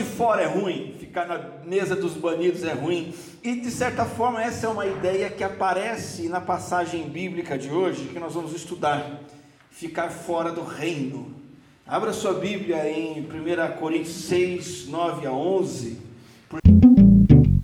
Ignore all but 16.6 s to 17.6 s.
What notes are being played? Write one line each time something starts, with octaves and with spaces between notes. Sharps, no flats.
F2 G#3
B3 C4
A1 G3
D2 B2 D3
F#1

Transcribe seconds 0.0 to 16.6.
fora é ruim, ficar na mesa dos banidos é ruim, e de certa forma essa é uma ideia que aparece na passagem bíblica de hoje que nós vamos estudar. Ficar fora do reino. Abra sua Bíblia em 1 Coríntios 6, 9 a 11. Por